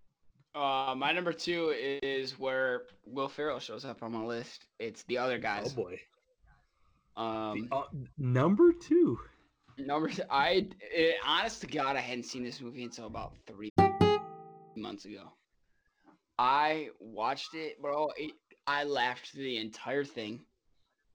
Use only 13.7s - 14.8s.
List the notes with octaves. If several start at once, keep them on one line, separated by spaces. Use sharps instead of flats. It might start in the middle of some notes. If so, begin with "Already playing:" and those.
G4
G#4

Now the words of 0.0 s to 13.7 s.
Uh, my number two is where Will Ferrell shows up on my list. It's the other guys. Oh boy, Um, The- uh, number two. number two, I it, honest to God, I hadn't seen this movie until about three